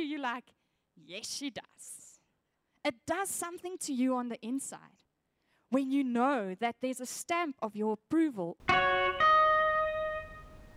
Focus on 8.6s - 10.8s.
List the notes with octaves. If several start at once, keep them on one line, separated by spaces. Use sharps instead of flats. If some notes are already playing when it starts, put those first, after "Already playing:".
F#4 C#5
D#5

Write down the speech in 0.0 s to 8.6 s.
you're like, Yes, she does. It does something to you on the inside when you know that there's a stamp of your approval